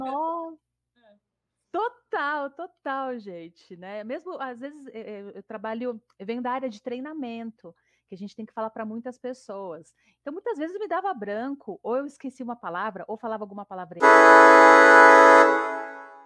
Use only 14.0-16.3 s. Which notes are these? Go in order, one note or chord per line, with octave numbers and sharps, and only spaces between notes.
C#4 E4 G#4 A4 B4